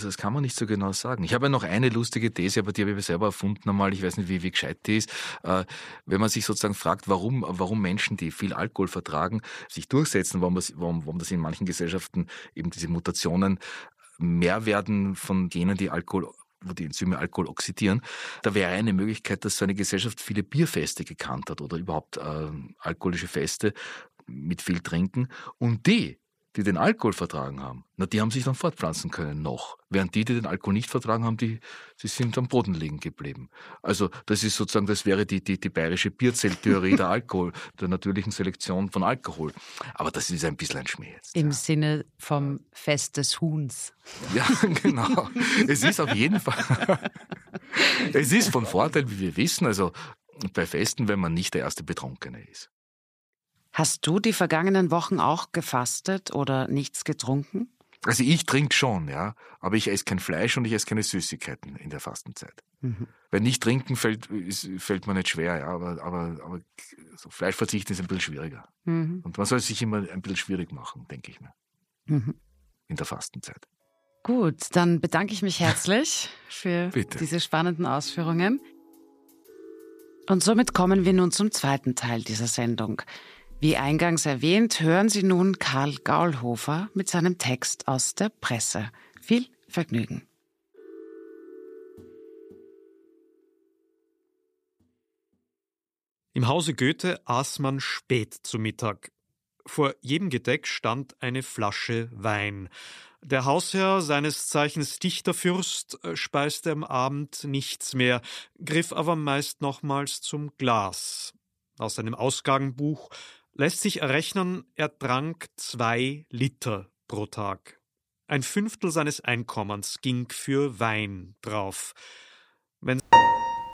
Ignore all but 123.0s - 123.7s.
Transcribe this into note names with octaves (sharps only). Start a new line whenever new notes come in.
A#5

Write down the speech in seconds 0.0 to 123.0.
das kann man nicht so genau sagen. Ich habe ja noch eine lustige These, aber die habe ich selber erfunden einmal, ich weiß nicht, wie, wie gescheit die ist. Äh, wenn man sich sozusagen fragt, warum, warum Menschen, die viel Alkohol vertragen, sich durchsetzen, warum das, warum, warum das in manchen Gesellschaften eben diese Mutationen mehr werden von Genen, die Alkohol wo die Enzyme Alkohol oxidieren. Da wäre eine Möglichkeit, dass so eine Gesellschaft viele Bierfeste gekannt hat oder überhaupt äh, alkoholische Feste mit viel Trinken. Und die die den Alkohol vertragen haben, na, die haben sich dann fortpflanzen können noch. Während die, die den Alkohol nicht vertragen haben, die, die sind am Boden liegen geblieben. Also, das ist sozusagen, das wäre die, die, die bayerische Bierzelltheorie der Alkohol, der natürlichen Selektion von Alkohol. Aber das ist ein bisschen ein Schmäh jetzt. Im ja. Sinne vom Fest des Huhns. Ja, genau. Es ist auf jeden Fall, es ist von Vorteil, wie wir wissen, also, bei Festen, wenn man nicht der erste Betrunkene ist. Hast du die vergangenen Wochen auch gefastet oder nichts getrunken? Also ich trinke schon, ja, aber ich esse kein Fleisch und ich esse keine Süßigkeiten in der Fastenzeit. Mhm. Weil nicht trinken fällt, fällt mir nicht schwer, ja, aber, aber, aber so Fleisch verzichten ist ein bisschen schwieriger. Mhm. Und man soll es sich immer ein bisschen schwierig machen, denke ich mir. Mhm. In der Fastenzeit. Gut, dann bedanke ich mich herzlich für Bitte. diese spannenden Ausführungen. Und somit kommen wir nun zum zweiten Teil dieser Sendung. Wie eingangs erwähnt, hören Sie nun Karl Gaulhofer mit seinem Text aus der Presse. Viel Vergnügen. Im Hause Goethe aß man spät zu Mittag. Vor jedem Gedeck stand eine Flasche Wein. Der Hausherr, seines Zeichens Dichterfürst, speiste am Abend nichts mehr, griff aber meist nochmals zum Glas. Aus seinem Ausgabenbuch lässt sich errechnen, er trank zwei Liter pro Tag. Ein Fünftel seines Einkommens ging für Wein drauf. Wenn